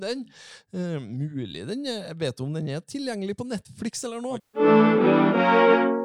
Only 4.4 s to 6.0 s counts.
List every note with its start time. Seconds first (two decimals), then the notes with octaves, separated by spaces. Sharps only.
4.60 E3 A3 D4 A4
4.99 E3 G3 B3 D4
5.37 F#3 A#3 C#4 A#4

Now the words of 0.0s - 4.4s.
den. Uh, mulig den er, Vet om den er tilgjengelig på Netflix eller noe?